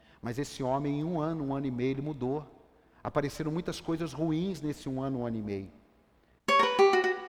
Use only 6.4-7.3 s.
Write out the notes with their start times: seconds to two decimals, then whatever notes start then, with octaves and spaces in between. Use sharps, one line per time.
6.48 C#5
6.59 A#4
6.63 B4
6.79 G4
6.93 F#4
7.04 F#4